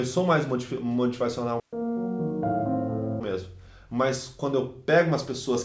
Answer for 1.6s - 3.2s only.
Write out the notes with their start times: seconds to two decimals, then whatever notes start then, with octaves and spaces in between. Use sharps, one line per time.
1.73 A#3
1.96 F#3
2.19 D#3
2.42 A2 F5
2.66 C4
2.89 A2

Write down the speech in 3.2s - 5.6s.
mesmo. Mas quando eu pego umas pessoas